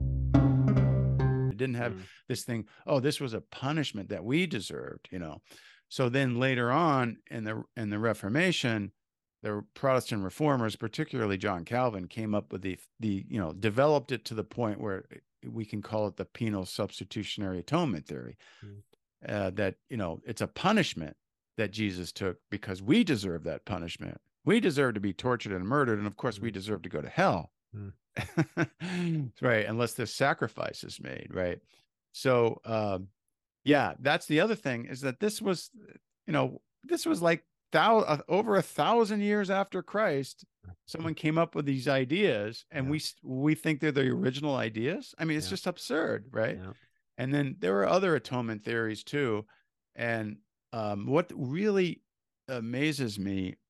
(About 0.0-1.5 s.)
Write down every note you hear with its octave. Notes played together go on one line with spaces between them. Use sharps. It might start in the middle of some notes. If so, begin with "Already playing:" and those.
Already playing: C2
C3 C#4
G#3
C2 G3
C3